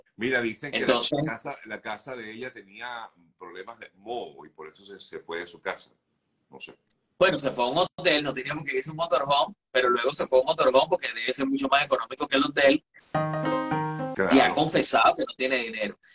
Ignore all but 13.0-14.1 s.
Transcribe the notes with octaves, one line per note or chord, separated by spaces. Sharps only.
D#3 D#5
D#5
C4 D#4
C5
D#3 A#4
C4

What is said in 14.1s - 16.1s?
y ha confesado que no tiene dinero.